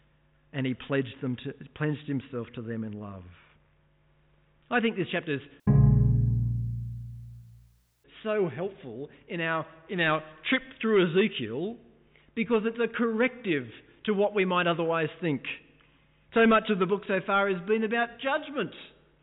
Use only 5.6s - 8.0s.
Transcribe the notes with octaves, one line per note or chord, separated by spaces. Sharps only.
A#1 C#3 G#3